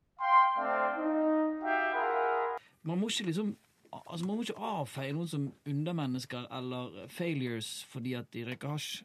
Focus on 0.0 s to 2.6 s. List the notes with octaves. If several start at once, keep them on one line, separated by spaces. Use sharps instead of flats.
F5 G5 C6
A3 C4 D4 C5 D5 F5
D#4
F#4 G4 E5 F5 G5
F4 G#4 A#4 E5 F#5 B5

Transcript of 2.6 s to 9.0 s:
man må ikke liksom Altså Man må ikke avfeie noen som undermennesker eller failures fordi at de røyker hasj.